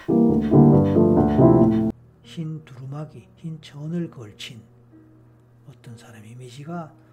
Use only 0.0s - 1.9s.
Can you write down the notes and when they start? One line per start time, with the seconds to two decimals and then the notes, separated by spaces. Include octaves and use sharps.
0.08 E3 G3 A#3
0.29 D2
0.51 D3 G3 A#3 E4
0.72 G2
0.95 F3 A3
1.17 D2
1.38 C3 F3 C4 E4
1.60 A2